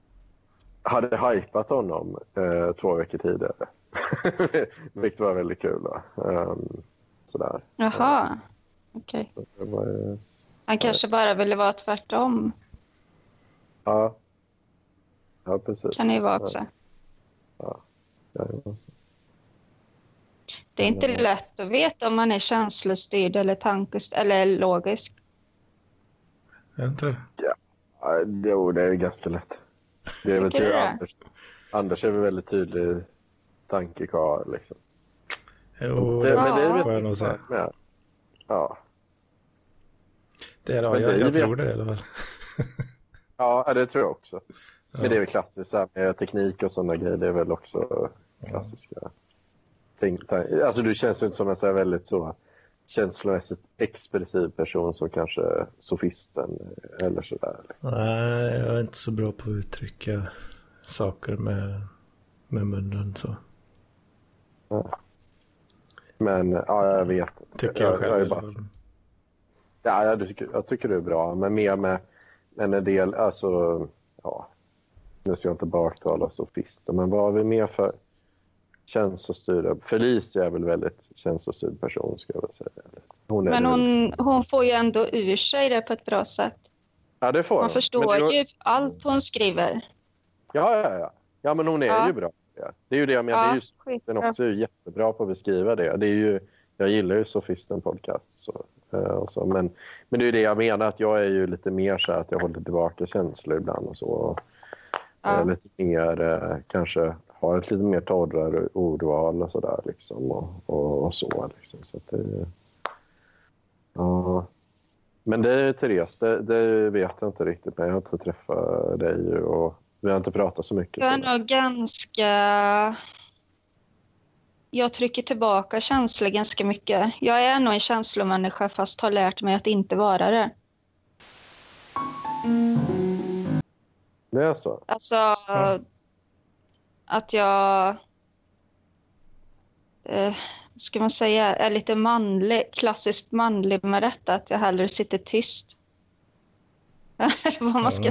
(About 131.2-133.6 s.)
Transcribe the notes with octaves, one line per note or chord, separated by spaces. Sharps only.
C#6
A5
A#3
F#1
F#3
F#3
G#1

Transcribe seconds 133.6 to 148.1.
Det är så? Alltså Ja. att jag... Eh, ska man säga? Är lite manlig, klassiskt manlig med detta. Att jag hellre sitter tyst. Eller vad man ska Ja.